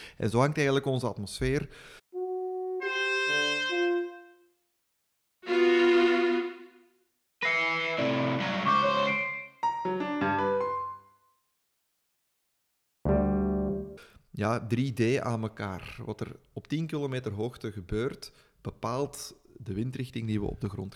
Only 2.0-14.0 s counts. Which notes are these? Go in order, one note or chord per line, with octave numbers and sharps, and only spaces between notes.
F#4
G4 C5
D3
F4
B3 F4 F#4
B4 E5 A#6 C7 C#7
A2 C3 D5
G2 F#3
C#2 C5 C#6 D6 G6
C#5
C7 D7
A#5
F#3
D4
G2
B4
C6
D2 G3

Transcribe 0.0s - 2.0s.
En zo hangt eigenlijk onze atmosfeer